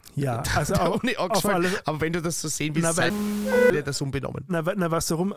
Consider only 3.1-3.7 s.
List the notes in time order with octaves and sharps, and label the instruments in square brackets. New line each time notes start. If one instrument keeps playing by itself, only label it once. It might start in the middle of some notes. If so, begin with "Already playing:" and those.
Already playing: [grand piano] G#3
[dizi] C5
[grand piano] A#3 [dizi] B4